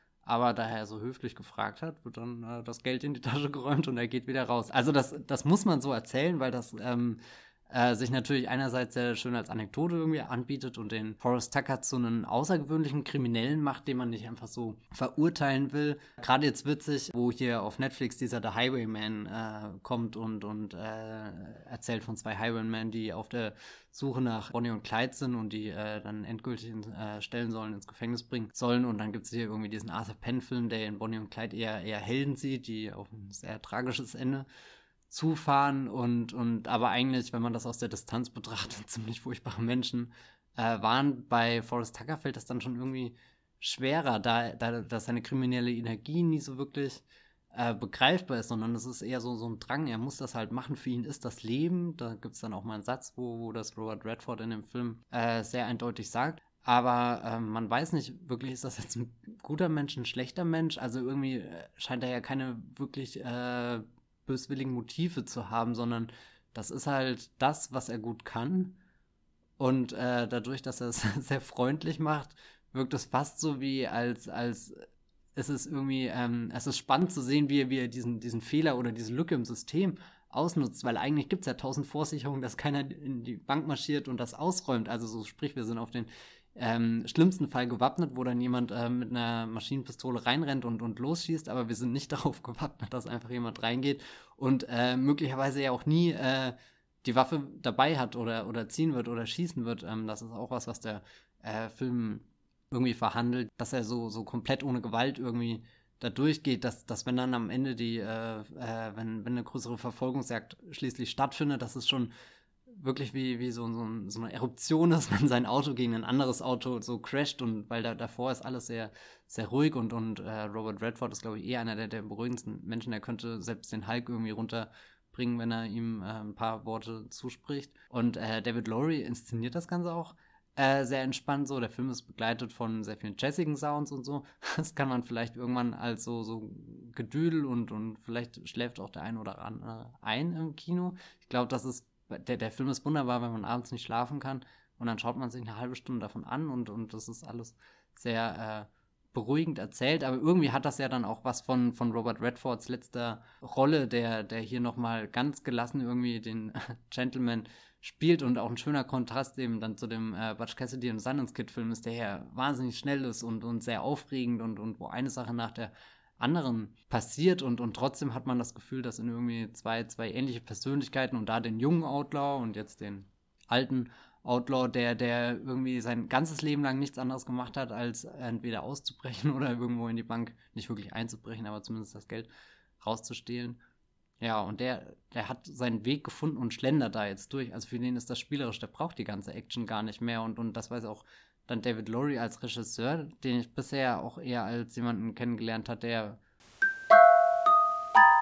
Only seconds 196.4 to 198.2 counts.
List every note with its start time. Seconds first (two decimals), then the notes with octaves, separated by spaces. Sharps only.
196.62 G6
196.90 E5 F5 C#6 E6 F#6 G6
197.46 D#6
197.95 G5 A#5 B5 D#6 G#6 A6